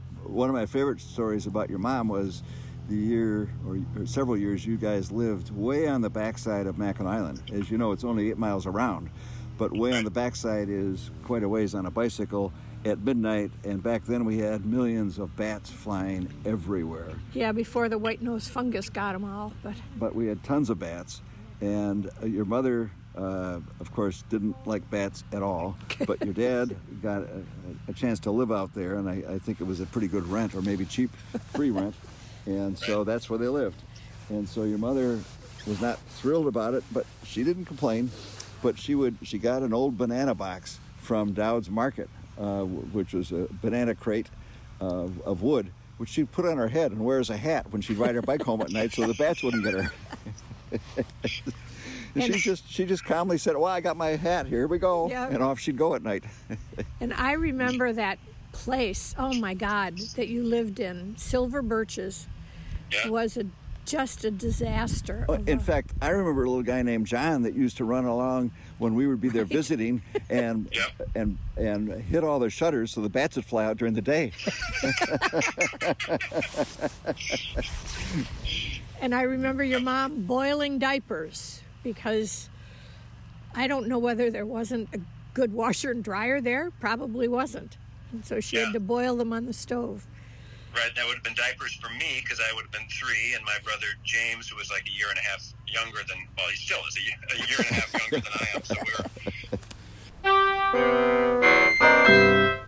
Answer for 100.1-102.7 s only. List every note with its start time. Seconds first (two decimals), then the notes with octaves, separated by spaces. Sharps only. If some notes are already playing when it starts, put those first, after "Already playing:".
100.24 G4
100.74 C3 B3
101.42 E2 F#3 C7
101.81 F#2 B3 C4 D4 D#5 A#5 D#6
102.05 G2 C3 C5 E5 G6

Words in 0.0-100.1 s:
one of my favorite stories about your mom was the year or, or, several years you guys lived way on the backside of Mackinac Island. As you know, it's only eight miles around, but way on the backside is quite a ways on a bicycle at midnight. And back then we had millions of bats flying everywhere. Yeah, before the white nose fungus got them all, but but we had tons of bats. And uh, your mother uh, of course, didn't like bats at all. But your dad got a, a chance to live out there, and I, I think it was a pretty good rent, or maybe cheap, free rent. And so that's where they lived. And so your mother was not thrilled about it, but she didn't complain. But she would she got an old banana box from Doud's Market, uh, which was a banana crate uh, of wood, which she'd put on her head and wear as a hat when she'd ride her bike home at night, so the bats wouldn't get her. and she just she just calmly said, "Well, I got my hat. Here we go," Yep. and off she'd go at night. And I remember that place, oh my God, that you lived in, Silver Birches, Yeah. was a just a disaster. Oh, of In a- fact, I remember a little guy named John that used to run along when we would be there visiting and Yep. and and hit all the shutters so the bats would fly out during the day. And I remember your mom boiling diapers because I don't know whether there wasn't a good washer and dryer there. Probably wasn't. And so she Yeah. had to boil them on the stove. Right, that would have been diapers for me because I would have been three, and my brother James, who was like a year and a half younger than, well, he still is a, ye- a year and a half younger than I am. So we were,